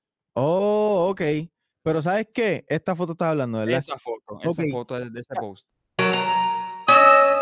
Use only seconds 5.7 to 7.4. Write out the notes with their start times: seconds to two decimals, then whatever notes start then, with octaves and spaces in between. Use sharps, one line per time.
5.99 F#3 A#4 A5
6.13 A#5
6.88 C#4 D#5 E6